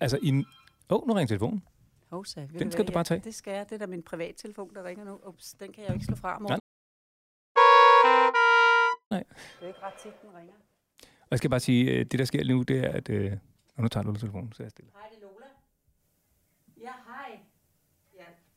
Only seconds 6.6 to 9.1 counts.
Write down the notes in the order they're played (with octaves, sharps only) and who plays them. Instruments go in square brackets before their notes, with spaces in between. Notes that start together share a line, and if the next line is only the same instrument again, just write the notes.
[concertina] A#4 B4 [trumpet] C#5
[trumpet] C4
[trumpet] A#4 [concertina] B5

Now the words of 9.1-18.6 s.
Nej, nej. Det er ikke ret tit, den ringer. Og jeg skal bare sige, øh, det der sker nu, det er, at... Øh, og nu tager du telefonen, så er jeg stille. Hej, det er Lola. Ja, hej. Ja,